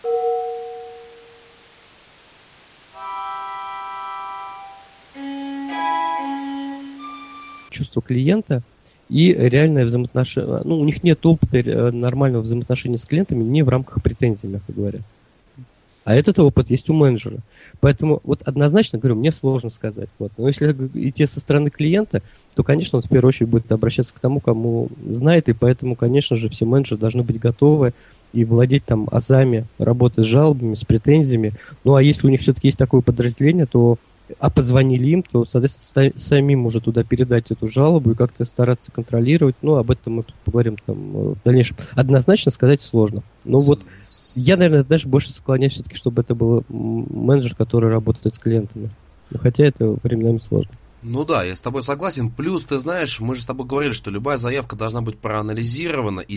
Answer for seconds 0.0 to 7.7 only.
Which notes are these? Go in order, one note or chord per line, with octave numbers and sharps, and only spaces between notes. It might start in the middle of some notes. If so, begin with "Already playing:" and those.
A#4 F#5
G4 E5 B5
C#4
E4 G#5
C#4
D6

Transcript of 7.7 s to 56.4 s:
чувство клиента и реальное взаимоотношение. Ну, у них нет опыта э, нормального взаимоотношения с клиентами не в рамках претензий, мягко говоря. А этот опыт есть у менеджера. Поэтому вот однозначно, говорю, мне сложно сказать. Вот. Но если идти со стороны клиента, то, конечно, он в первую очередь будет обращаться к тому, кому знает, и поэтому, конечно же, все менеджеры должны быть готовы и владеть там азами, работать с жалобами, с претензиями. Ну, а если у них все-таки есть такое подразделение, то а позвонили им, то, соответственно, самим уже туда передать эту жалобу и как-то стараться контролировать. Ну, об этом мы поговорим там в дальнейшем. Однозначно сказать сложно. Ну, вот я, наверное, даже больше склоняюсь все-таки, чтобы это был менеджер, который работает с клиентами. Но хотя это временами сложно. Ну да, я с тобой согласен. Плюс, ты знаешь, мы же с тобой говорили, что любая заявка должна быть проанализирована и